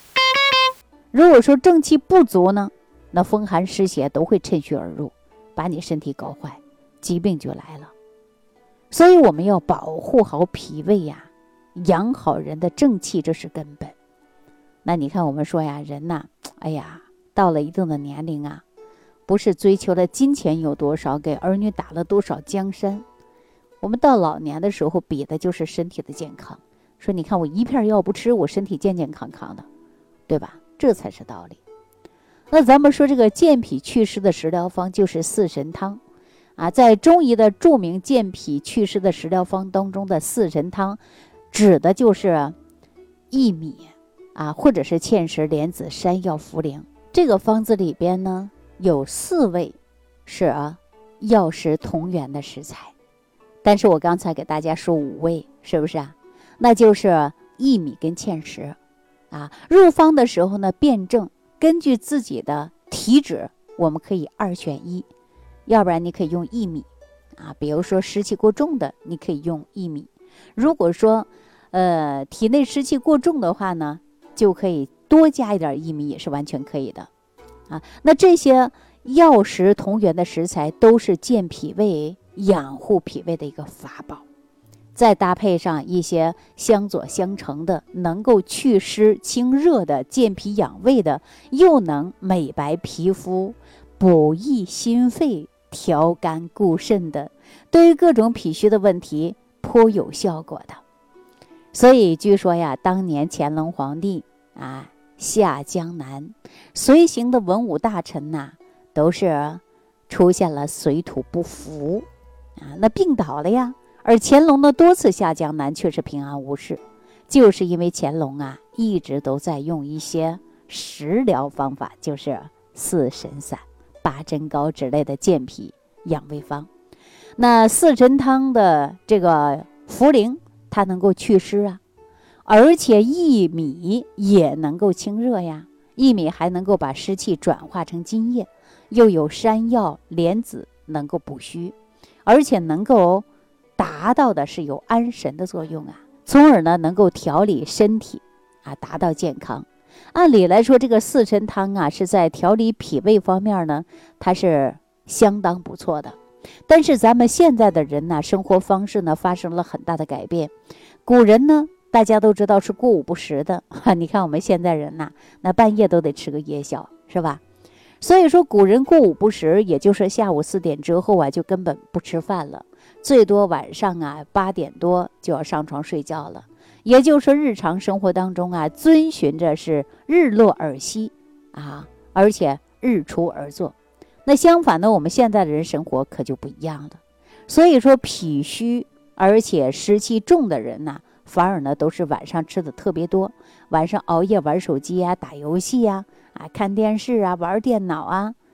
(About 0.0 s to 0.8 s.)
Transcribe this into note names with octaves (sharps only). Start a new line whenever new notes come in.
C5
C#5
C5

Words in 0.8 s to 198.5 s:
如果说正气不足呢，那风寒湿邪都会趁虚而入，把你身体搞坏，疾病就来了。所以我们要保护好脾胃呀，养好人的正气，这是根本。那你看，我们说呀，人呐，哎呀，到了一定的年龄啊，不是追求的金钱有多少，给儿女打了多少江山，我们到老年的时候，比的就是身体的健康。说，你看我一片药不吃，我身体健健康康的，对吧？这才是道理。那咱们说这个健脾祛湿的食疗方就是四神汤，啊，在中医的著名健脾祛湿的食疗方当中的四神汤，指的就是薏米啊，或者是芡实、莲子、山药、茯苓。这个方子里边呢，有四味是啊药食同源的食材，但是我刚才给大家说五味，是不是啊？那就是薏米跟芡实。啊，入方的时候呢，辩证根据自己的体质，我们可以二选一，要不然你可以用薏米，啊，比如说湿气过重的，你可以用薏米。如果说，呃，体内湿气过重的话呢，就可以多加一点薏米，也是完全可以的。啊，那这些药食同源的食材，都是健脾胃、养护脾胃的一个法宝。再搭配上一些相佐相成的，能够祛湿清热的、健脾养胃的，又能美白皮肤、补益心肺、调肝固肾的，对于各种脾虚的问题颇有效果的。所以据说呀，当年乾隆皇帝啊下江南，随行的文武大臣呐，都是出现了水土不服啊，那病倒了呀。而乾隆呢多次下江南却是平安无事，就是因为乾隆啊一直都在用一些食疗方法，就是四神散、八珍膏之类的健脾养胃方。那四神汤的这个茯苓，它能够祛湿啊，而且薏米也能够清热呀。薏米还能够把湿气转化成津液，又有山药、莲子能够补虚，而且能够。达到的是有安神的作用啊，从而呢能够调理身体啊，达到健康。按理来说，这个四神汤啊是在调理脾胃方面呢，它是相当不错的。但是咱们现在的人呢，生活方式呢发生了很大的改变。古人呢，大家都知道是过午不食的哈，你看我们现在人呐，那半夜都得吃个夜宵，是吧？所以说，古人过午不食，也就是下午四点之后啊，就根本不吃饭了。最多晚上啊八点多就要上床睡觉了，也就是说日常生活当中啊遵循着是日落而息啊，而且日出而作。那相反呢，我们现在的人生活可就不一样了。所以说脾虚而且湿气重的人呢，反而呢都是晚上吃的特别多，晚上熬夜玩手机啊、打游戏呀、啊啊看电视啊、玩电脑啊